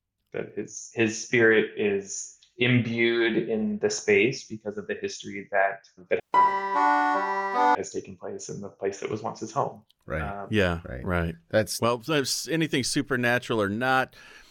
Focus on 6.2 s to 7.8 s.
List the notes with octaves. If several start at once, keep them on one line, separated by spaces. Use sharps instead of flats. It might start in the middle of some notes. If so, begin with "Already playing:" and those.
G3 B5
D4 F#4
G3
B3 D4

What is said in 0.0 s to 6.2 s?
that his his spirit is imbued in the space because of the history that that